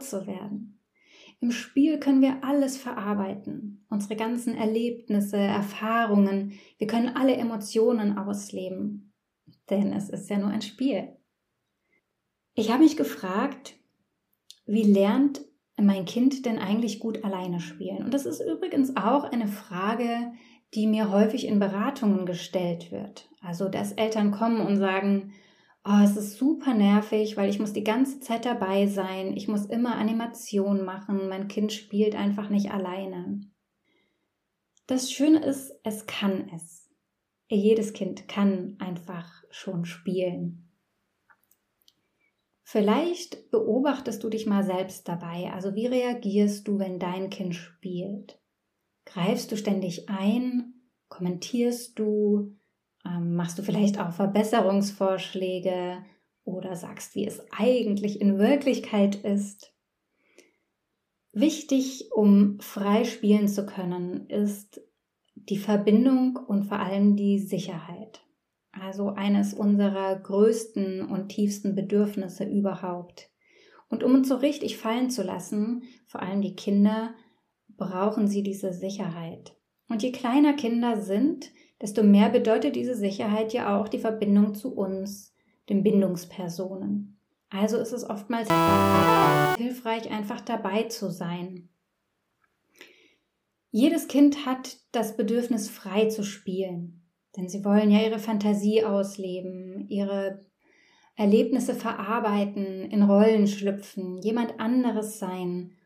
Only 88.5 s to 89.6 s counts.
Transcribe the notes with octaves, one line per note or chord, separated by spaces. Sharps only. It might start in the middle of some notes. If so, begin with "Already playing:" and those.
Already playing: E3 E4
G2
E3 C#5
B4
A4
G4
D3 F#4